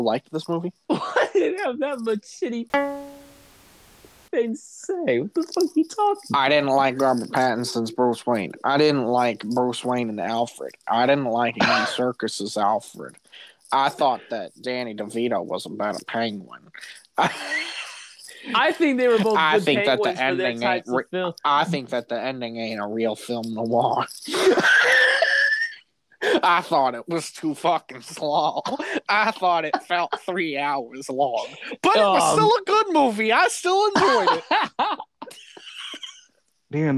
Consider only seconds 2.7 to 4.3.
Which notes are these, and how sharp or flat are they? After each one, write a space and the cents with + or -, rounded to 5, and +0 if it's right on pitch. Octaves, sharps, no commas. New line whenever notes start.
C#4 +25